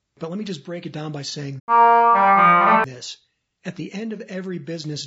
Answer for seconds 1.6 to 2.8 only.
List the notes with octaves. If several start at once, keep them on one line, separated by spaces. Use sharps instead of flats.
A#3
G3
F3
G3
A3